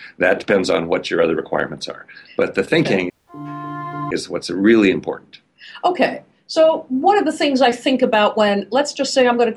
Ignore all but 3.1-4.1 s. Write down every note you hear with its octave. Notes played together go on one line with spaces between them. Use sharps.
D3 F4
D3
D3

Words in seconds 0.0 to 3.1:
That depends on what your other requirements are. But the thinking okay.